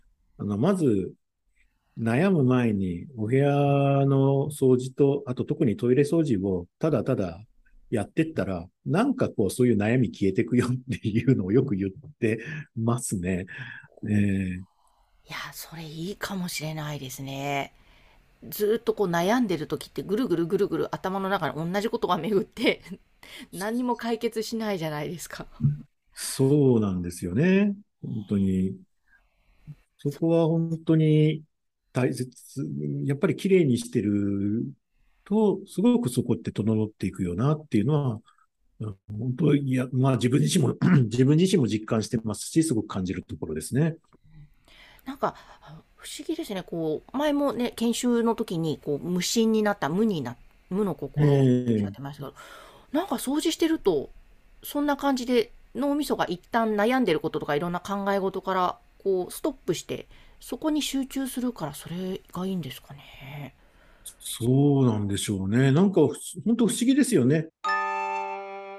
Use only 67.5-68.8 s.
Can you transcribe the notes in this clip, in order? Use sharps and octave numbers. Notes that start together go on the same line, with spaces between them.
G3 A5 D#6 A6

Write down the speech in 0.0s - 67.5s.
あの、まず、悩む前に、お部屋の掃除と、あと特にトイレ掃除をただただやってったら、なんかこうそういう悩み消えてくよっていうのをよく言ってますね。えー、いや、それいいかもしれないですね。ずっとこう悩んでる時ってぐるぐるぐるぐる頭の中に同じことが巡って何にも解決しないじゃないですか。そうなんですよね。本当に。そこは本当に大切、やっぱり綺麗にしてると、すごくそこって整っていくよなっていうのは、本当いや、まあ自分自身も、 自分自身も実感してますし、すごく感じるところですね。なんか、不思議ですね。こう、前もね、研修の時に、こう、無心になった、無にな、無の心をやってましたけど、えー、なんか掃除してると、そんな感じで脳みそが一旦悩んでることとかいろんな考え事から、こう、ストップして、そこに集中するから、それがいいんですかね。そうなんでしょうね。なんか、本当不思議ですよね。